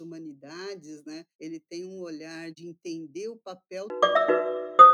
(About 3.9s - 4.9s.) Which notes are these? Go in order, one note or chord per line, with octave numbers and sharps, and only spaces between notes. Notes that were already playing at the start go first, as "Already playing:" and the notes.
Already playing: D#4 F#4 B4
D5 D6
E5 E6
D#4 F#4 B4
C5 D#6